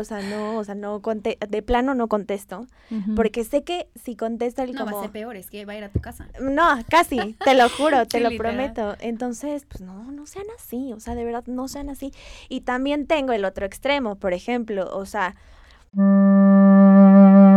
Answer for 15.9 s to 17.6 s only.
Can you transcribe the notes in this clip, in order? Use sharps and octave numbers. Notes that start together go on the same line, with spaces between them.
G3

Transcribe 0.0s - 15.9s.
O sea, no, o sea, no, de plano no contesto, porque sé que si contesto el no, como... va a ser peor, es que va a ir a tu casa. No, casi, te lo juro, te lo prometo. Entonces, entonces, pues no, no sean así, o sea, de verdad no sean así. Y también tengo el otro extremo, por ejemplo, o sea,